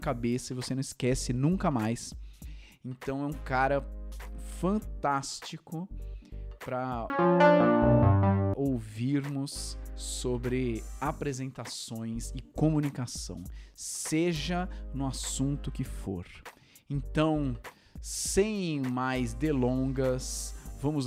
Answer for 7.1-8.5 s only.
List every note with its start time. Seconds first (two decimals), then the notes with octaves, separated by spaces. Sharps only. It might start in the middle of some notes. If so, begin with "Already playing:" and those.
Already playing: C#4
7.19 F3
7.40 D4
7.60 A#2
7.82 B1
8.02 G2
8.23 G3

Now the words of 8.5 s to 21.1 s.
ouvirmos sobre apresentações e comunicação, seja no assunto que for. Então, sem mais delongas, vamos